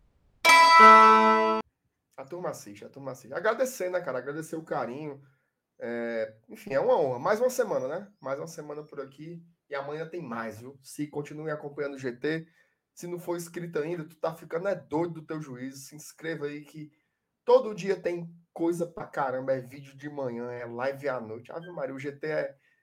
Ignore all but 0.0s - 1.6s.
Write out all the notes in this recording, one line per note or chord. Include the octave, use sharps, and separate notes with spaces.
E4 E5
A3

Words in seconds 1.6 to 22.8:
A turma assiste, a turma assiste. Agradecer, né, cara? Agradecer o carinho. É... Enfim, é uma honra. Mais uma semana, né? Mais uma semana por aqui. E amanhã tem mais, viu? Se continue acompanhando o GT. Se não for inscrito ainda, tu tá ficando é doido do teu juízo. Se inscreva aí que todo dia tem coisa pra caramba, é vídeo de manhã, é live à noite. Ave Maria, o GT é,